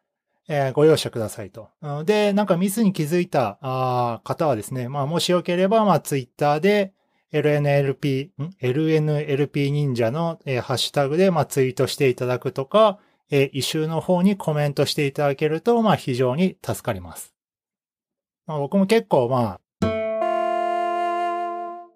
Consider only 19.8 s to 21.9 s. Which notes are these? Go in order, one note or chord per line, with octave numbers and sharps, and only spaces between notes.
A3
F4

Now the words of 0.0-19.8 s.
えーご容赦くださいと。で、なんかミスに気づいたあ方はですね、まあもしよければ、まあツイッターで LNLP、ん？LNLP 忍者の、えーハッシュタグでまあツイートしていただくとか、えー、イシューの方にコメントしていただけると、まあ非常に助かります。まあ僕も結構まあ、